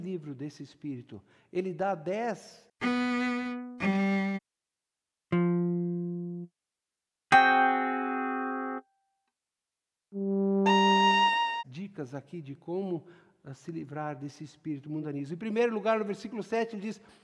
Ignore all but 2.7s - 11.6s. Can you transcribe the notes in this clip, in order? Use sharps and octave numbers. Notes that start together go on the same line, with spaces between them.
B3
G3
F3
C4 F#4 G#4 G5
G3
A#5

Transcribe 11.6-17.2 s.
dicas aqui de como uh, se livrar desse espírito mundanismo. Em primeiro lugar, no versículo 7, ele diz: